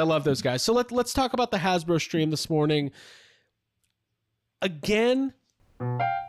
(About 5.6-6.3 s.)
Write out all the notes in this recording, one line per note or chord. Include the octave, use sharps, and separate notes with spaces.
B2
F5 G5